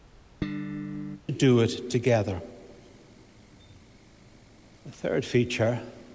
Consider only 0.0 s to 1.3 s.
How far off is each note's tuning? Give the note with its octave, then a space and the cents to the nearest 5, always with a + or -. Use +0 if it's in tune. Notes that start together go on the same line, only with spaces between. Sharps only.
D3 +0 G3 +0 D4 +25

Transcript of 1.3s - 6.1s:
do it together. The third feature